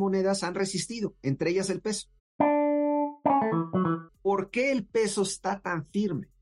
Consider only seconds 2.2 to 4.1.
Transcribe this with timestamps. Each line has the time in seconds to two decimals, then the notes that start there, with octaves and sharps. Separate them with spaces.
2.40 D4
3.26 D4
3.30 C#4
3.42 A3
3.52 E3
3.74 F#3
3.85 E3